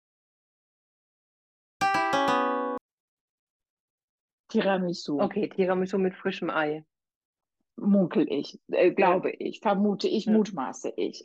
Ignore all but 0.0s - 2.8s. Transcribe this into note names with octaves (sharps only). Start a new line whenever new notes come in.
G4
E4
C#4
B3